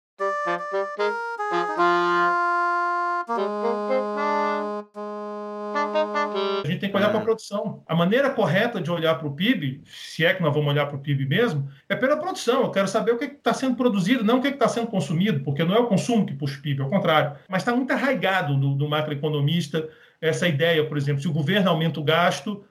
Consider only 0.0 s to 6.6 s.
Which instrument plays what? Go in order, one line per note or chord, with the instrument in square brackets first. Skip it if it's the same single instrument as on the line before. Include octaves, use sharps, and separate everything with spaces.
[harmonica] G3 [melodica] D5
[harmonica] F3
[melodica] D5
[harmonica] G3
[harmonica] G#3 [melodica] A#4
[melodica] G#4
[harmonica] F3
[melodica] D#4
[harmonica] F3 [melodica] F4
[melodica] A#3
[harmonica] G3 [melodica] G#3
[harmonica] A#3
C4
D4
[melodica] G#3
[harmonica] D4
D#4
D4
G3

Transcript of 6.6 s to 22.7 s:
gente tem que olhar para a produção. A maneira correta de olhar para o PIB, se é que nós vamos olhar para o PIB mesmo, é pela produção. Eu quero saber o que está sendo produzido, não o que está sendo consumido, porque não é o consumo que puxa PIB, ao contrário. Mas está muito arraigado do, do macroeconomista essa ideia, por exemplo, se o governo aumenta o gasto,